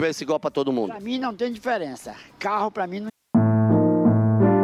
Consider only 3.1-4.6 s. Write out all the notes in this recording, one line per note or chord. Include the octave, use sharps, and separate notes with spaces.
A2
F3 A#3 D#4
A2
G3 D4 F4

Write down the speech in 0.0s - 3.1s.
preço igual pra todo mundo? Pra mim não tem diferença. Carro pra mim não